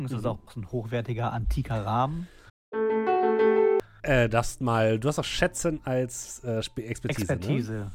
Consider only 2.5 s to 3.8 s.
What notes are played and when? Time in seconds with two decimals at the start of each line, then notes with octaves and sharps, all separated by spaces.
2.73 A3 A4
2.90 A3
3.07 F#4 G#4
3.23 A3
3.39 A3 G4
3.56 A4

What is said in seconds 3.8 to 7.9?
Äh, das mal, du hast auch Schätzen als äh, Expertise. Expertise, Ne?